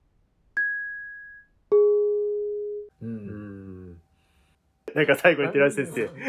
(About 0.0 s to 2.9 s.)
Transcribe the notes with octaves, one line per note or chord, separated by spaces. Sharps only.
G#6
G#4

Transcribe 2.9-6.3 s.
う。うんん。なんか最後に寺内先生。